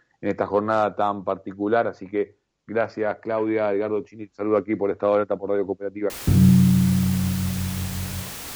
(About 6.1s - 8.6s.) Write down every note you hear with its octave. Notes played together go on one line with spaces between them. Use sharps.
F1 F#2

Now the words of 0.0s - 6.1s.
en esta jornada tan particular. Así que gracias, Claudia. Edgardo Chini, te saludo aquí por esta hora por Radio Cooperativa.